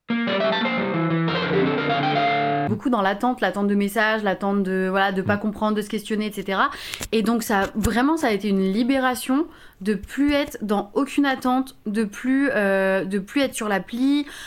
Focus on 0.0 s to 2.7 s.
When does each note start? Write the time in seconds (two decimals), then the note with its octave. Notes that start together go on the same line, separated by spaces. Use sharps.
0.10 A#3
0.27 G3 D5
0.40 E5
0.44 G3
0.52 A5
0.61 A#3 C5
0.77 G3
0.94 E3
1.10 E3
1.27 F2 A#4
1.35 C5
1.42 D3 A#4
1.53 G4
1.61 C4 A4
1.77 D3 A#4
1.90 F5
1.94 D3
2.03 G5
2.11 A3 F5
2.27 D3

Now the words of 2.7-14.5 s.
beaucoup dans l'attente l'attente de messages l'attente de voilà de pas Mm. comprendre de se questionner etc et donc ça vraiment ça a été une libération de plus être dans aucune attente de plus euh, de plus être sur l'appli